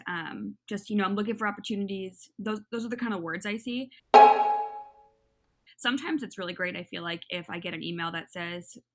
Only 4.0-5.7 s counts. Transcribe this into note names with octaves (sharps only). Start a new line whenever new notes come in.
A4 C#5 G#5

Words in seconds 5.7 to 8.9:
Sometimes it's really great. I feel like if I get an email that says,